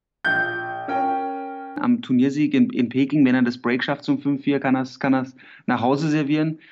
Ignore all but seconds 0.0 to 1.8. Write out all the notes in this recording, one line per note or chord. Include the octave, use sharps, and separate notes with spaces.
A#1 G6
C#4 A#4 G5